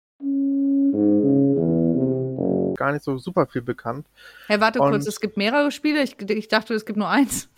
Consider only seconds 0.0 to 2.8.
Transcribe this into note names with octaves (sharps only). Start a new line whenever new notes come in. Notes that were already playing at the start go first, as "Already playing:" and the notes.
C#4
G#2
C#3
E2
C3
F#1